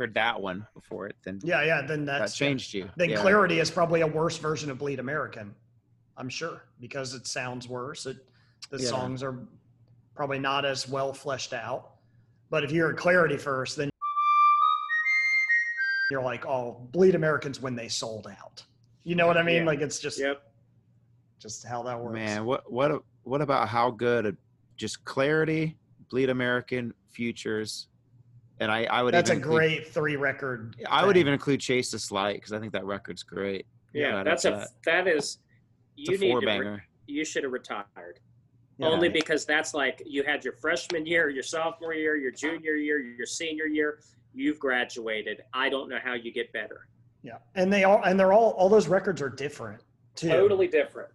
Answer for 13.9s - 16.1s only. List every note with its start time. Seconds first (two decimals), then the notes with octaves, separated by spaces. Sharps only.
14.02 D6
14.16 D6
14.61 D#6
14.90 A#6
15.05 C7
15.49 A#6
15.78 G6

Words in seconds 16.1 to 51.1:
you're like, oh, Bleed American's when they sold out. You know what I mean? Yeah. Like it's just Yep. just how that works. Man, what what what about how good a, just clarity, bleed American, futures, and I I would That's a include- great three record. I would even include Chase This Light because I think that record's great. Yeah, Yeah, that's that's a that is It's you a need four to re- you should have retired. Yeah. Only because that's like you had your freshman year, your sophomore year, your junior year, your senior year. You've graduated. I don't know how you get better. Yeah, and they all and they're all all those records are different too. Totally different.